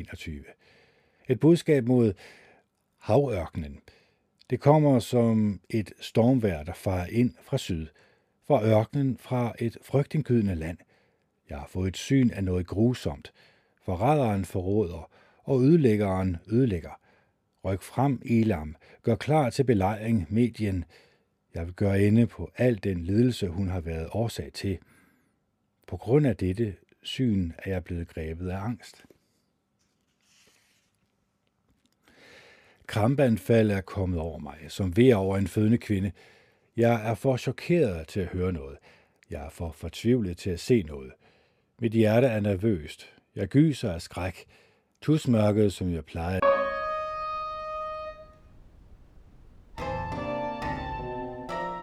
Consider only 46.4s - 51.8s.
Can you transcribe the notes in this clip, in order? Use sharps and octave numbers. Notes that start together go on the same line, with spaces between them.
C#5 D#5
D1 E2 E3 G#4 C5 A5
C3 A#3 D4 D5
G#1 C#2 D#3 G#3 C4 C#4
B2
F3 A#4 D5 E5 A#5